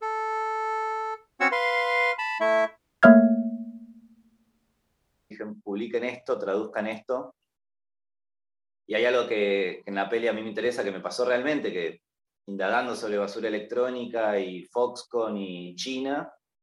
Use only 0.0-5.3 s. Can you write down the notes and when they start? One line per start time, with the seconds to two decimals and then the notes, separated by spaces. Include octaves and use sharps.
0.02 A4
1.40 C4 C#4 F#4 C#5 F#5 E6
1.52 B4 F5 C6
2.19 A5 B5
2.40 A3 E4 E5
3.03 A3 A#3 C#5 E5 F6 G#6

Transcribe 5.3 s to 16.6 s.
dijeron, publiquen esto, traduzcan esto, y hay algo que, en la peli a mí me interesa, que me pasó realmente, que indagando sobre basura electrónica y Foxconn y China,